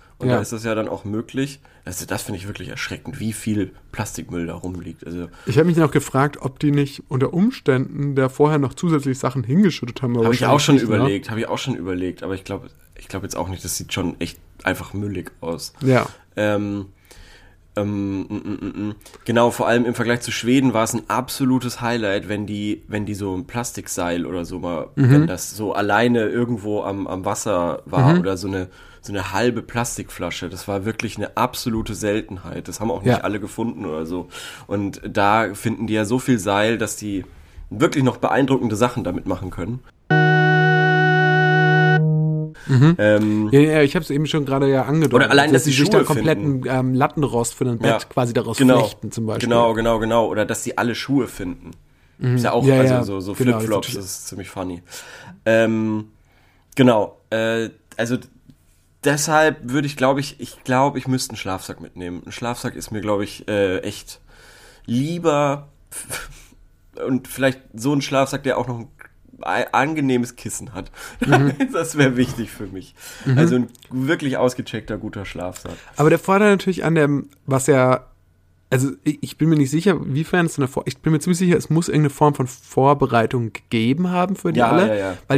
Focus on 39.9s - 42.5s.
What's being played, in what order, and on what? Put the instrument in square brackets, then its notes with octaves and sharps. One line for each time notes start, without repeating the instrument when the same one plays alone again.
[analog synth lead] D#3 [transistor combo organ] F#4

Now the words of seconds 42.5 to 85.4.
Mhm. Ähm, Ja, ja, ich habe es eben schon gerade ja angedeutet. Oder allein, dass sie die sich da Schuhe kompletten ähm, Lattenrost für ein Bett Ja, quasi daraus genau, flechten zum Beispiel. Genau, genau, genau. Oder dass sie alle Schuhe finden. Ist ja auch, Ja, also so, so genau, das Flipflops, ist das ist ziemlich funny. Ähm, genau, äh, also deshalb würde ich, glaube ich, ich glaube, ich müsste einen Schlafsack mitnehmen. Ein Schlafsack ist mir, glaube ich, äh, echt lieber und vielleicht so ein Schlafsack, der auch noch ein angenehmes Kissen hat. Das wäre wichtig für mich. Also ein wirklich ausgecheckter, guter Schlafsack. Aber der Vorteil natürlich an dem, was ja, also ich bin mir nicht sicher, wiefern es eine Vor ich bin mir ziemlich sicher, es muss irgendeine Form von Vorbereitung gegeben haben für die Ja, alle, ja, ja, weil